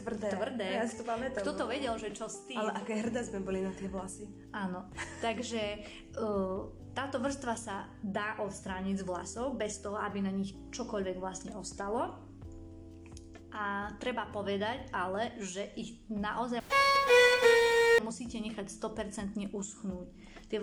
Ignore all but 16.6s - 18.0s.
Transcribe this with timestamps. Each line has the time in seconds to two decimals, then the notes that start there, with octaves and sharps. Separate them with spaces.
16.71 C#5
17.08 B4
17.43 A#4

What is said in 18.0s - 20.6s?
musíte nechať 100% uschnúť. Tie